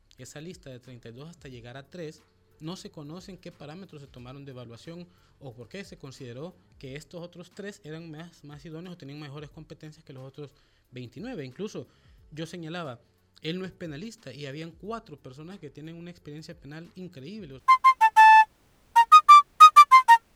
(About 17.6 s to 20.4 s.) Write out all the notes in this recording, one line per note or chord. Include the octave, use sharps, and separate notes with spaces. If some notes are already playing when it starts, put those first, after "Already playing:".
C6
C6
A5
A5
A#5
D#6
D6
D#6
D6
C6
A#5